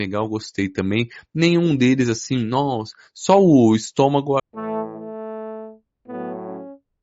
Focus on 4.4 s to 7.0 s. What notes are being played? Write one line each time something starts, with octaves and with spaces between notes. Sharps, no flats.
A2 E3 A3
A3
A2 F#3 B3
C#4